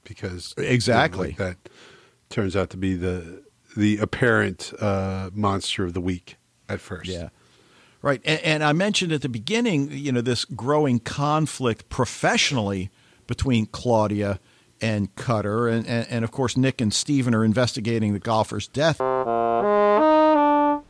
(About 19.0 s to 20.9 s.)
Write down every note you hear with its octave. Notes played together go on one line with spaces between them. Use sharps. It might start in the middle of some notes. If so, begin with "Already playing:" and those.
Already playing: C3
A#2
G#3
D#4
D4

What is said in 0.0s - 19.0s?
Because Exactly. like that turns out to be the the apparent uh, monster of the week at first. Yeah. Right. And, and I mentioned at the beginning, you know, this growing conflict professionally between Claudia and Cutter. And, and, and of course, Nick and Steven are investigating the golfer's death.